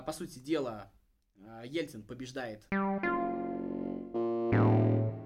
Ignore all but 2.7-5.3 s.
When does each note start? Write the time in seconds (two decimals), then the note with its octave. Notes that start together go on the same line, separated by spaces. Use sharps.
2.72 G3
3.03 F#1 F4
4.14 A#2
4.52 E1 A2